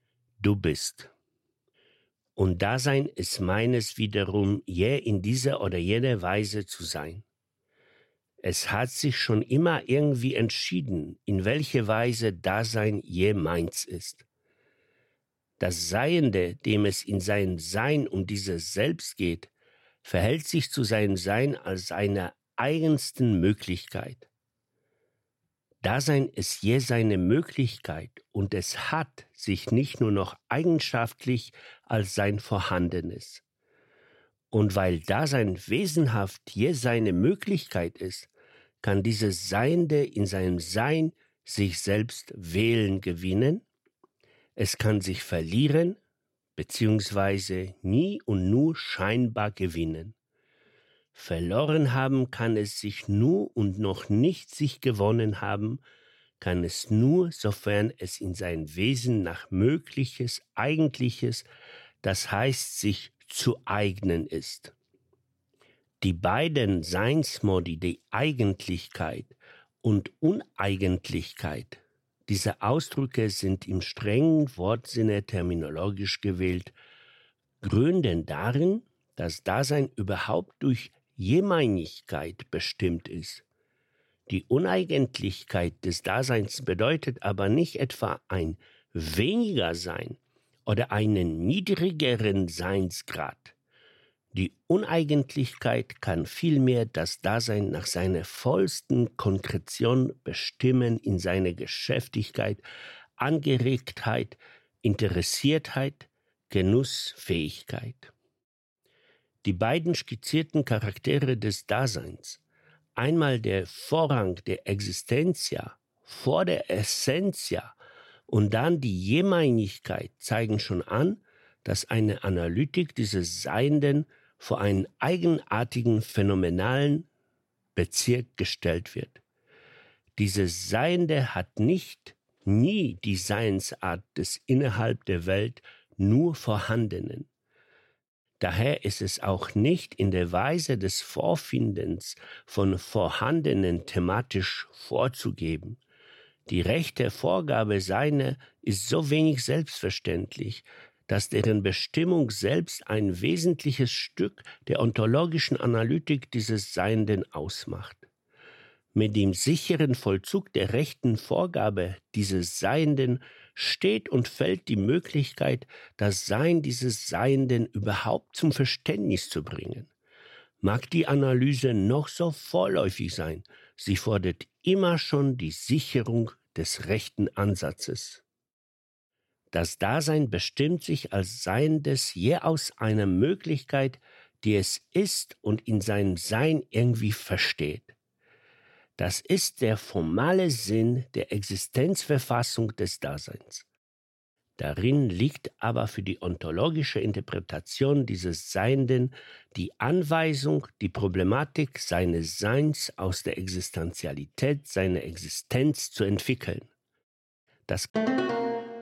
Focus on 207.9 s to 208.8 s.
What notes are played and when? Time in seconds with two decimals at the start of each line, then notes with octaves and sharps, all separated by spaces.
207.96 A3
208.07 C4
208.18 F#4
208.29 A#3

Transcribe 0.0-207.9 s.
du bist. Und Dasein ist meines wiederum je in dieser oder jener Weise zu sein. Es hat sich schon immer irgendwie entschieden, in welche Weise Dasein je meins ist. Das Seiende, dem es in seinem Sein um dieses Selbst geht, verhält sich zu seinem Sein als einer eigensten Möglichkeit. Dasein ist je seine Möglichkeit und es hat sich nicht nur noch eigenschaftlich als sein Vorhandenes. Und weil Dasein wesenhaft je seine Möglichkeit ist, kann dieses Seiende in seinem Sein sich selbst wählen gewinnen, es kann sich verlieren, beziehungsweise nie und nur scheinbar gewinnen. Verloren haben kann es sich nur und noch nicht sich gewonnen haben, kann es nur, sofern es in sein Wesen nach Mögliches, Eigentliches, das heißt sich zu eignen ist. Die beiden Seinsmodi, die Eigentlichkeit und Uneigentlichkeit, diese Ausdrücke sind im strengen Wortsinne terminologisch gewählt, gründen darin, dass Dasein überhaupt durch Jemeinigkeit bestimmt ist. Die Uneigentlichkeit des Daseins bedeutet aber nicht etwa ein weniger Sein oder einen niedrigeren Seinsgrad. Die Uneigentlichkeit kann vielmehr das Dasein nach seiner vollsten Konkretion bestimmen in seine Geschäftigkeit, Angeregtheit, Interessiertheit, Genussfähigkeit. Die beiden skizzierten Charaktere des Daseins, einmal der Vorrang der Existentia vor der Essentia und dann die Jemeinigkeit zeigen schon an, dass eine Analytik dieses Seienden vor einen eigenartigen phänomenalen Bezirk gestellt wird. Dieses Seiende hat nicht nie die Seinsart des innerhalb der Welt nur Vorhandenen. Daher ist es auch nicht in der Weise des Vorfindens von Vorhandenen thematisch vorzugeben. Die rechte Vorgabe seiner ist so wenig selbstverständlich, dass deren Bestimmung selbst ein wesentliches Stück der ontologischen Analytik dieses Seienden ausmacht. Mit dem sicheren Vollzug der rechten Vorgabe dieses Seienden steht und fällt die Möglichkeit, das Sein dieses Seienden überhaupt zum Verständnis zu bringen. Mag die Analyse noch so vorläufig sein, sie fordert immer schon die Sicherung des rechten Ansatzes. Das Dasein bestimmt sich als Seiendes je aus einer Möglichkeit, die es ist und in seinem Sein irgendwie versteht. Das ist der formale Sinn der Existenzverfassung des Daseins. Darin liegt aber für die ontologische Interpretation dieses Seienden die Anweisung, die Problematik seines Seins aus der Existenzialität seiner Existenz zu entwickeln. Das